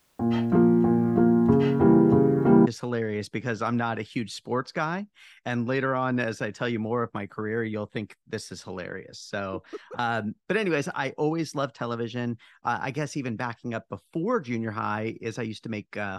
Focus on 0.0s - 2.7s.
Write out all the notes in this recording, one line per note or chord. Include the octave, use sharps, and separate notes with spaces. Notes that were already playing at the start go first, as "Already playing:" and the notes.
A#2
F3 A#3
A#2
F3 A#3
C#3
E3 G3 A#3
C#3
E3 G3 A#3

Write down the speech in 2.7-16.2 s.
is hilarious because I'm not a huge sports guy. And later on, as I tell you more of my career, you'll think this is hilarious. So, um, but, anyways, I always loved television. Uh, I guess even backing up before junior high is I used to make uh,